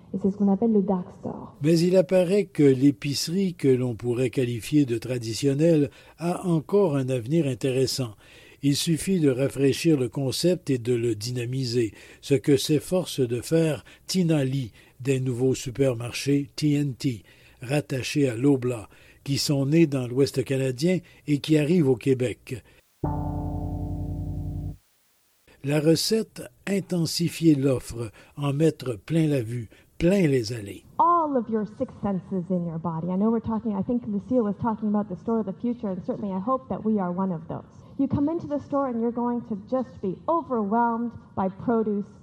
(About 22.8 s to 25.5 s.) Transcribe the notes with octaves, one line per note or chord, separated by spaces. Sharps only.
G1 F2 D3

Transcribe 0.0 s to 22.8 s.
Et c'est ce qu'on appelle le dark store. Mais il apparaît que l'épicerie que l'on pourrait qualifier de traditionnelle a encore un avenir intéressant. Il suffit de rafraîchir le concept et de le dynamiser, ce que s'efforce de faire Tina Lee des nouveaux supermarchés TNT, rattachés à l'Obla, qui sont nés dans l'Ouest canadien et qui arrivent au Québec.